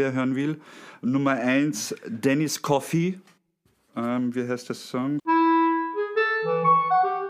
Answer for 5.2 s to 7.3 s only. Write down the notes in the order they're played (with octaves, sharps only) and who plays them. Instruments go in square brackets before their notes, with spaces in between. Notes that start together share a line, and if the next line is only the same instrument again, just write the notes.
[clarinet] E4
G#4
A4
E3
C#6
F#5
G4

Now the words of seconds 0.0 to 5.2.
wer hören will. Nummer eins, Dennis Coffee. Ähm, wie heißt der Song?